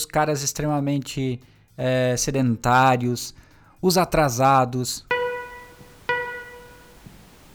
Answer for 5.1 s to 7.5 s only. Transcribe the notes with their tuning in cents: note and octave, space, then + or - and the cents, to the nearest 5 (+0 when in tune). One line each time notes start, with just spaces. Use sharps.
B4 -15
B4 -25